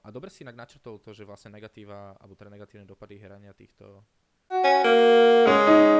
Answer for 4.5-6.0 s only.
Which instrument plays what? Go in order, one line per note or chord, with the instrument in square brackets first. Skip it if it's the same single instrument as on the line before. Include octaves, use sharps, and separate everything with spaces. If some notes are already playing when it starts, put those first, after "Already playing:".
Already playing: [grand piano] F#4
[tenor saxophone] C#4
A#3
[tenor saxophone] G#3 [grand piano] C#4
[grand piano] D#4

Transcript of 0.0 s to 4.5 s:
a dobre si inak načrtol to, že vlastne negatíva, alebo teda negatívne dopady hrania týchto